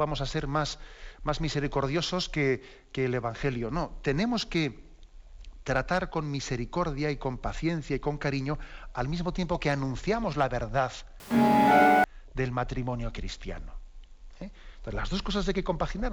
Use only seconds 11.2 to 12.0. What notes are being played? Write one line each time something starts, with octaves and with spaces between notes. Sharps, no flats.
D#2 C#3 G3 G#3 E4
D4 A4 F5 F#5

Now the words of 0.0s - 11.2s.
Vamos a ser más, más misericordiosos que, que el Evangelio. No, tenemos que tratar con misericordia y con paciencia y con cariño al mismo tiempo que anunciamos la verdad